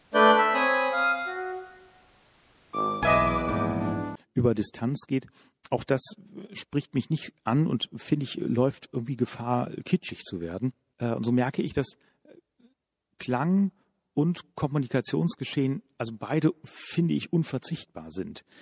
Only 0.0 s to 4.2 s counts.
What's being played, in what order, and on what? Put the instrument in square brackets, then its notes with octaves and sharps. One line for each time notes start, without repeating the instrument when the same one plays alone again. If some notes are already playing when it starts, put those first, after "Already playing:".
[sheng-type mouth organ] A3 D4 B4 D5 G6
E5
C4 C#5 G#5 B5 D#6
F5 D#6
F5
F#4
[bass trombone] G#1 [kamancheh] D6
[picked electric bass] B1 [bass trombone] E2 [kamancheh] B4 D6 [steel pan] D#5 E5 G#5
[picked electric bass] A#1 G#2
[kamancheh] D4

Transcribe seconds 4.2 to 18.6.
über Distanz geht. Auch das spricht mich nicht an und finde ich läuft irgendwie Gefahr kitschig zu werden. Äh, und so merke ich, dass Klang und Kommunikationsgeschehen, also beide finde ich unverzichtbar sind.